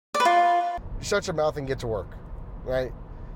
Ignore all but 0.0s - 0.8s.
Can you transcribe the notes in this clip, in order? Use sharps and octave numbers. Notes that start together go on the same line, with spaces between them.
D5
B4
F4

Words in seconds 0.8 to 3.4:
shut your mouth and get to work, right?